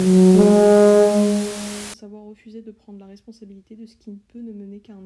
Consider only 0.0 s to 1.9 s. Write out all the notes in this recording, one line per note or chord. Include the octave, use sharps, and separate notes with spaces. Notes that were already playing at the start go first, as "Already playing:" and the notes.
Already playing: F#3
G#3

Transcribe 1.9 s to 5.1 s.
savoir refuser de prendre la responsabilité de ce qui ne peut ne mener qu'à un